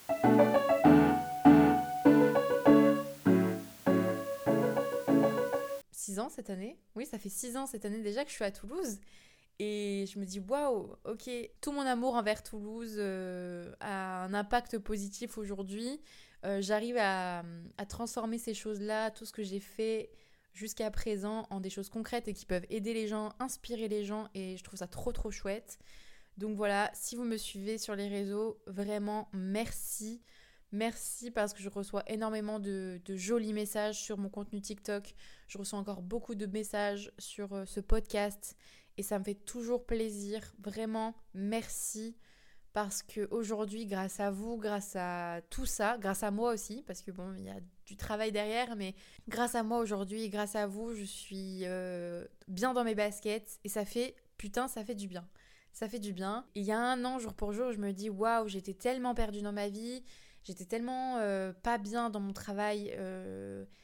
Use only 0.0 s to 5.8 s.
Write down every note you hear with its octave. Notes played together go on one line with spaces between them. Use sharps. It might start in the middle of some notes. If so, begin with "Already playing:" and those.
E5
B2 A3 D4 F#5
D5
C#5
E5
E2 D3 A3 D4 F#5
E2 D3 A3 D4 F#5
D3 A3 D4 B4
B4
C#5
B4
D3 A3 D4 C#5
A2 F#3 C#4
A2 F#3 C#4 C#5
C#3 E3 A3 C#4 C#5
B4
C#5
B4
C#3 E3 A3 C#4 C#5
C#5
B4
C#5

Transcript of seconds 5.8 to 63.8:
6 ans cette année? Oui, ça fait 6 ans cette année déjà que je suis à Toulouse. Et je me dis, waouh, ok, tout mon amour envers Toulouse euh, a un impact positif aujourd'hui. Euh, j'arrive à, transformer ces choses-là, tout ce que j'ai fait jusqu'à présent, en des choses concrètes et qui peuvent aider les gens, inspirer les gens. Et je trouve ça trop, trop chouette. Donc voilà, si vous me suivez sur les réseaux, vraiment merci. Merci parce que je reçois énormément de, jolis messages sur mon contenu TikTok. Je reçois encore beaucoup de messages sur euh, ce podcast et ça me fait toujours plaisir. Vraiment, merci parce que aujourd'hui, grâce à vous, grâce à tout ça, grâce à moi aussi, parce que bon, il y a du travail derrière, mais grâce à moi aujourd'hui grâce à vous, je suis euh, bien dans mes baskets et ça fait, putain, ça fait du bien. Ça fait du bien. Et il y a un an, jour pour jour, je me dis, waouh, j'étais tellement perdue dans ma vie J'étais tellement euh, pas bien dans mon travail. Euh,